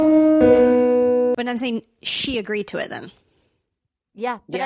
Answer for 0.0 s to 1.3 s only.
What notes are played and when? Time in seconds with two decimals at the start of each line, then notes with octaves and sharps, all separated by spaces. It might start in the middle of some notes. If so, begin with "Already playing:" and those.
Already playing: D#4
0.41 B3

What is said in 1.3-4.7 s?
But I'm saying she agreed to it then. Yeah, but Yeah.